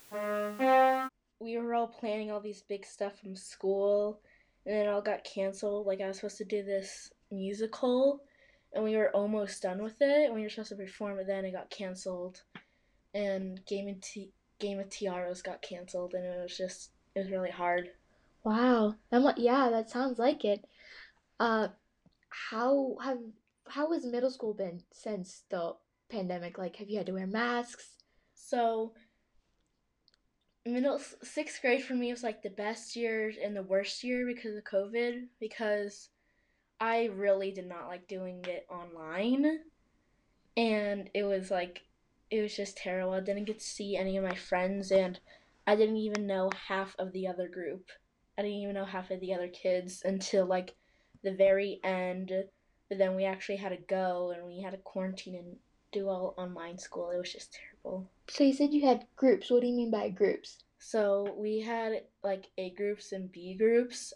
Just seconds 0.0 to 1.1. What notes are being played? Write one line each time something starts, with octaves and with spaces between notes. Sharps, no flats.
G#3
C4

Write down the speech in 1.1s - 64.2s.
we were all planning all these big stuff from school and then it all got canceled. Like I was supposed to do this musical and we were almost done with it and we were supposed to perform it then it got canceled and Game T- Game of Tiaras got canceled and it was just it was really hard. Wow. That yeah, that sounds like it. Uh, how have how has middle school been since the pandemic? Like, have you had to wear masks? So middle sixth grade for me was like the best year and the worst year because of COVID because I really did not like doing it online and it was like it was just terrible. I didn't get to see any of my friends and I didn't even know half of the other group. I didn't even know half of the other kids until like the very end. But then we actually had to go and we had to quarantine and do all online school. It was just terrible. So you said you had groups. What do you mean by groups? So we had like A groups and B groups.